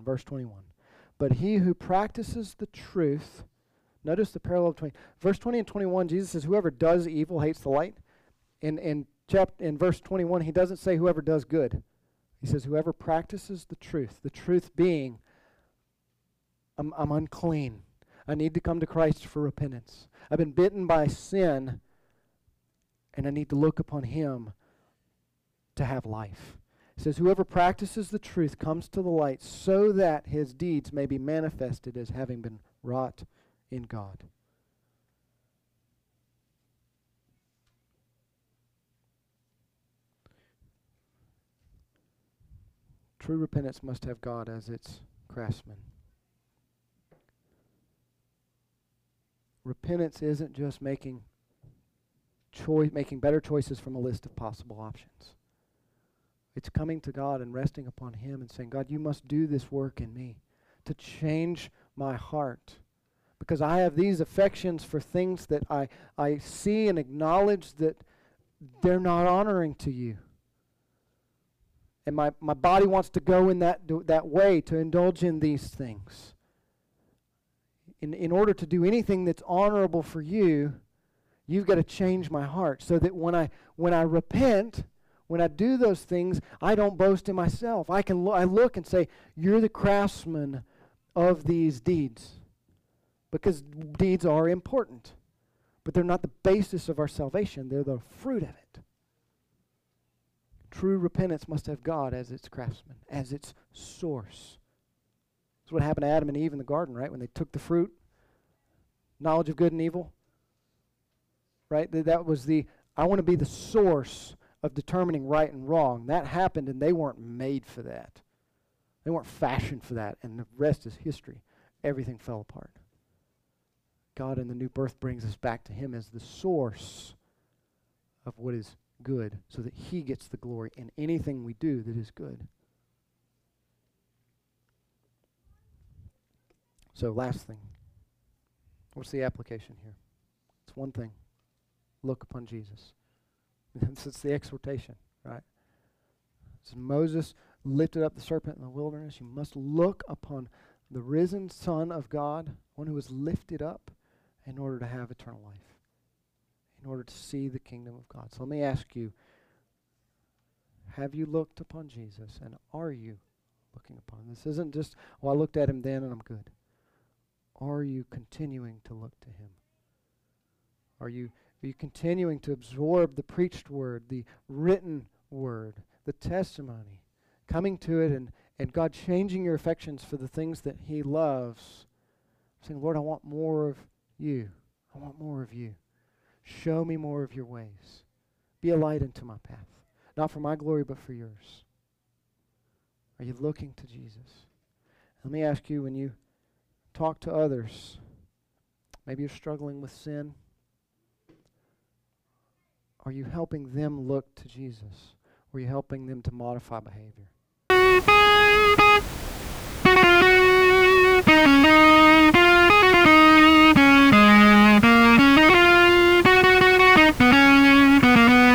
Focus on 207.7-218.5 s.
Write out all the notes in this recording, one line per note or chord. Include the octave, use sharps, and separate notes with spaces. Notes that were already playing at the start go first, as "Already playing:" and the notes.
Already playing: F#4
G#4
G#4
F#4
F#4
F4
F#4
D#4
C#4
D#4
F4
G#4
F#4
F4
D#4
C#4
G#3
A#3
C#4
D#4
F#4
F4
F#4
F#4
F#4
F#4
D#4
B3
C#4
B3
A#3
B3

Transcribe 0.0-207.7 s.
Verse 21. But he who practices the truth, notice the parallel between verse 20 and 21, Jesus says, Whoever does evil hates the light. In, in, chapter, in verse 21, he doesn't say whoever does good. He says, Whoever practices the truth, the truth being, I'm, I'm unclean. I need to come to Christ for repentance. I've been bitten by sin, and I need to look upon Him to have life. He says, Whoever practices the truth comes to the light so that his deeds may be manifested as having been wrought in God. True repentance must have God as its craftsman. Repentance isn't just making choice, making better choices from a list of possible options. It's coming to God and resting upon Him and saying, God, you must do this work in me to change my heart. Because I have these affections for things that I, I see and acknowledge that they're not honoring to you and my, my body wants to go in that, that way to indulge in these things. In, in order to do anything that's honorable for you, you've got to change my heart so that when I, when I repent, when I do those things, I don't boast in myself. I, can lo- I look and say, You're the craftsman of these deeds. Because deeds are important, but they're not the basis of our salvation, they're the fruit of it. True repentance must have God as its craftsman, as its source. That's what happened to Adam and Eve in the garden, right? When they took the fruit, knowledge of good and evil. Right? That was the, I want to be the source of determining right and wrong. That happened, and they weren't made for that. They weren't fashioned for that, and the rest is history. Everything fell apart. God in the new birth brings us back to Him as the source of what is good so that He gets the glory in anything we do that is good. So, last thing. What's the application here? It's one thing look upon Jesus. it's the exhortation, right? As Moses lifted up the serpent in the wilderness, you must look upon the risen Son of God, one who was lifted up in order to have eternal life, in order to see the kingdom of God. So let me ask you have you looked upon Jesus, and are you looking upon him? This isn't just, well, I looked at him then and I'm good. Are you continuing to look to him? Are you, are you continuing to absorb the preached word, the written word, the testimony, coming to it and, and God changing your affections for the things that He loves? Saying, Lord, I want more of you. I want more of you. Show me more of your ways. Be a light into my path. Not for my glory, but for yours. Are you looking to Jesus? Let me ask you when you talk to others, maybe you're struggling with sin. Are you helping them look to Jesus? Or are you helping them to modify behavior?